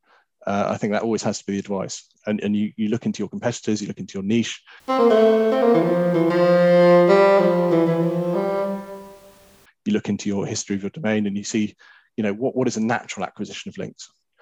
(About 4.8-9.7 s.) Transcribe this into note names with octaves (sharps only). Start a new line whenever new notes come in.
C4
A#3
A3
C4
A#3
E3
F3
E3
F3
G3
F3
E3
E3
F3
G3